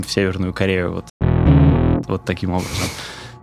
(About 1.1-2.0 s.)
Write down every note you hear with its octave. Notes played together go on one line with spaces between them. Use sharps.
E1
D#2 C#3
E1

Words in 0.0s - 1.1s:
в Северную Корею. Вот,